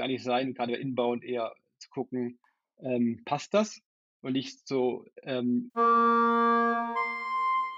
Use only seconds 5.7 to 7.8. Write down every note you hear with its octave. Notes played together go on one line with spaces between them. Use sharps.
A#3
C6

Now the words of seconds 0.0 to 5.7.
eigentlich sein, gerade bei Inbound eher zu gucken, ähm, passt das? Und nicht so, ähm,